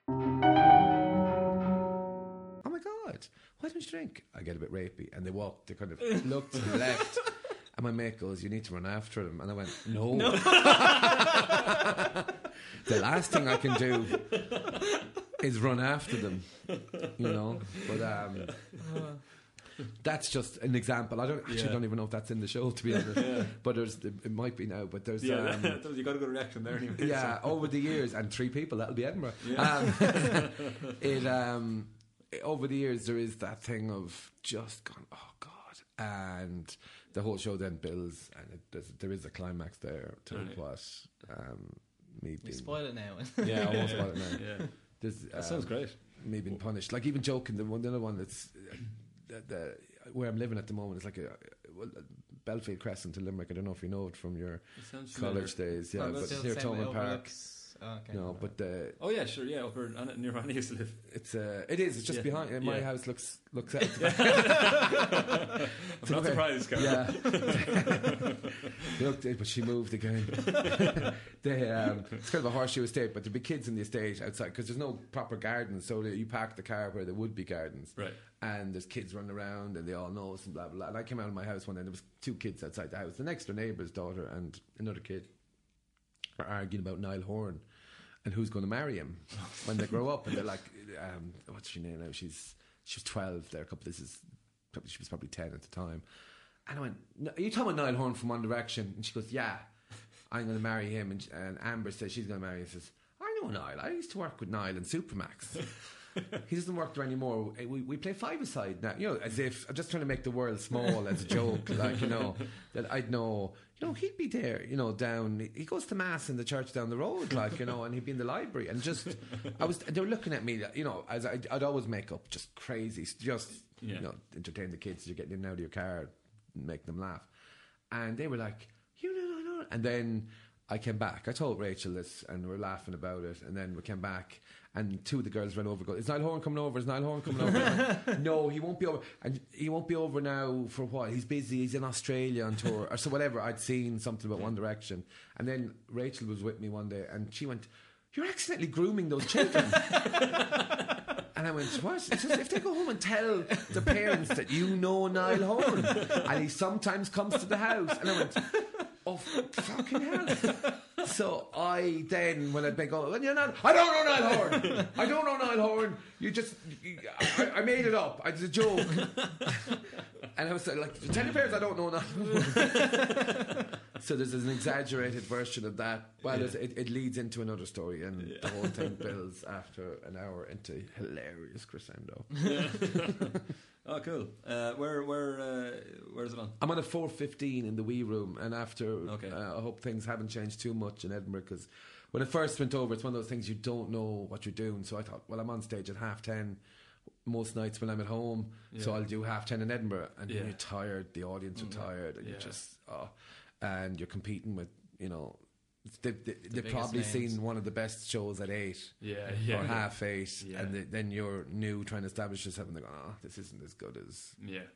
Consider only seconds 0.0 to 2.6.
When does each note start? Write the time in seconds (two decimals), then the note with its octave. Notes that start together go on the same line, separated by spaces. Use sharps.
0.08 C3
0.26 C3
0.42 D#4 F#5
0.56 D#3 G5
0.70 F#5
0.78 F#3
0.95 F#3
1.13 F#3
1.31 F#3
1.48 F#3
1.65 F#3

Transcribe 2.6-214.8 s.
Oh my God, why don't you drink? I get a bit rapey. And they walked, they kind of looked the left. And my mate goes, You need to run after them. And I went, No. the last thing I can do is run after them, you know. But um, that's just an example. I don't actually Yeah. don't even know if that's in the show to be honest. But there's it might be now. But there's Yeah, um, you got a good reaction there anyway. yeah over the years and three people that'll be Edinburgh. Yeah. Um, it um over the years there is that thing of just gone oh god and the whole show then builds and it, there's, a climax there to Right. what um me You being spoil it now. yeah I won't spoil it now. Yeah. There's, That sounds um, great. me being punished. Like even joking, the one, the other one that's uh, the, the, where I'm living at the moment is like a, well, Belfield Crescent to Limerick. I don't know if you know it from your It familiar. college days. Yeah, but still near same way Thomond Park. overlooks- oh, okay. No, but the Oh yeah, sure. Yeah, over near where I used to live. it's uh, it is. It's just Yeah. behind. uh, My Yeah. house looks looks out. I'm not surprised, Karen. Yeah. Look, but she moved again. they, um, it's kind of a horseshoe estate, but there'd be kids in the estate outside because there's no proper gardens. So you park the car where there would be gardens. Right. And there's kids running around and they all know us and blah, blah, blah. And I came out of my house one day and there was two kids outside the house. The next door neighbour's daughter and another kid are arguing about Niall Horan and who's going to marry him when they grow up. And they're like, um, what's her name now? She's, she was 12 there a couple, this is probably, she was probably 10 at the time. And I went, no, Are you talking about Niall Horan from One Direction? And she goes, Yeah, I'm going to marry him. And, and Amber says she's going to marry him. And says, know Niall. I used to work with Niall in Supermac's. he doesn't work there anymore. Eh, we, we play five aside now, you know, as if I'm just trying to make the world small as a joke, like you know that I'd know, you know, he'd be there, you know, down. He goes to mass in the church down the road, like you know, and he'd be in the library, and just I was they were looking at me, you know, as I'd, I'd always make up just crazy, just Yeah. you know, entertain the kids. You're getting in and out of your car, make them laugh, and they were like, you know, no, no, and then. I came back. I told Rachel this, and we are laughing about it. And then we came back, and two of the girls ran over. Go, is Niall Horan coming over? Is Niall Horan coming over? No, he won't be over, and he won't be over now for what? He's busy. He's in Australia on tour, or so whatever. I'd seen something about One Direction, and then Rachel was with me one day, and she went, "You're accidentally grooming those children." And I went, what? It's just if they go home and tell the parents that you know Niall Horan and he sometimes comes to the house. And I went, oh, fucking hell. So I then, when I'd be going, you're not, I don't know Niall Horan. I don't know Niall Horan. You just, you, I, I made it up. It's a joke. And I was like, tell your parents I don't know Niall Horan. So there's an exaggerated version of that. Well, Yeah. it, it leads into another story, and the whole thing builds after an hour into hilarious crescendo. Oh, cool. Uh, where where uh, where is it on? I'm on a 4:15 in the wee room, and after Okay. uh, I hope things haven't changed too much in Edinburgh because when I first went over, it's one of those things you don't know what you're doing. So I thought, well, I'm on stage at half ten most nights when I'm at home, so I'll do half ten in Edinburgh, and Yeah. then you're tired, the audience are tired, and Yeah. you're just oh, and you're competing with you know. They've, they, they've probably names. seen one of the best shows at eight Yeah, yeah, or yeah. half eight, Yeah. and th- then you're new trying to establish yourself, and they're going, "Oh, this isn't as good as Yeah,